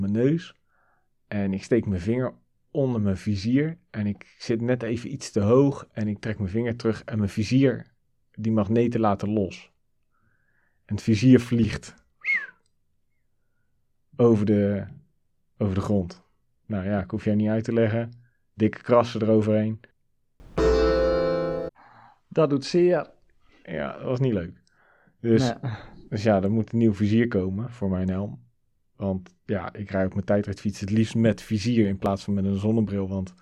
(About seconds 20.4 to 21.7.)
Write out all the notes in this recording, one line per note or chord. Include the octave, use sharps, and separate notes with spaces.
A#1 E3 C4 E4 F4 G4 A4